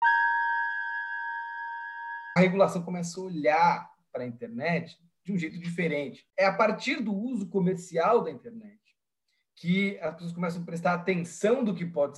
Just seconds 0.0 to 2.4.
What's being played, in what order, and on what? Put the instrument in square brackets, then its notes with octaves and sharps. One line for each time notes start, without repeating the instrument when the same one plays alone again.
[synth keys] A#5 G6 G#6